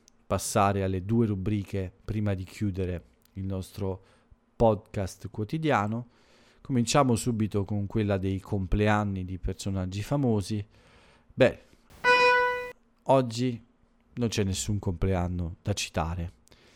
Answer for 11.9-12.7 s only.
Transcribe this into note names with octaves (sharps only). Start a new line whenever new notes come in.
B4